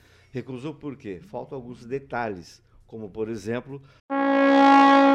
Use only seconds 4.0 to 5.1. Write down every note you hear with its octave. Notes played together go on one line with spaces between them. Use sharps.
C#4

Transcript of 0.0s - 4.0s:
Recusou por quê? Faltam alguns detalhes, como por exemplo